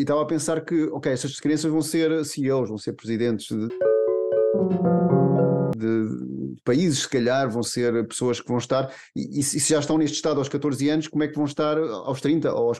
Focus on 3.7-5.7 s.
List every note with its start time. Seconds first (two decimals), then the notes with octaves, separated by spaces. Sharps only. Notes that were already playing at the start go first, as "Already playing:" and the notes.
Already playing: F#4
3.81 A4 C#5
4.07 F#4
4.32 A4 C#5
4.54 G3
4.58 F#3 G4
4.71 F3
4.84 F3 B4 D#5
4.98 F#3
5.10 C#3 G4
5.36 B4 D#5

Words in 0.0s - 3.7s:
E estava a pensar que, ok, estas crianças vão ser CEOs, vão ser presidentes de,